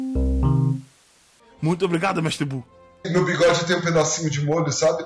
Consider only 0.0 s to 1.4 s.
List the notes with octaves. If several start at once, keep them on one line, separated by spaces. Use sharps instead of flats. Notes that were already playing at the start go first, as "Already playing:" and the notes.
Already playing: C4
C2
C3 D#3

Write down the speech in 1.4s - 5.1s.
Muito obrigado, mestre Bu. No bigode tem um pedacinho de molho, sabe?